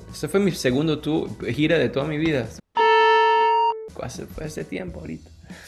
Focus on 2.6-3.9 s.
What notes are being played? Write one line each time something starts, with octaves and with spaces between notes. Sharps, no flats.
A4 A#5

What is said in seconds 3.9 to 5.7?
Hace, hace tiempo ahorita.